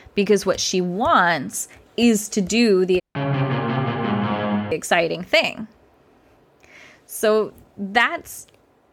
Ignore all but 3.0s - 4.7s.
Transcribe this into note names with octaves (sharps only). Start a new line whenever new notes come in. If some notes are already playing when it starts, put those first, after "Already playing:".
C#3
C3
A#2
C3
A#2
G#2
G#2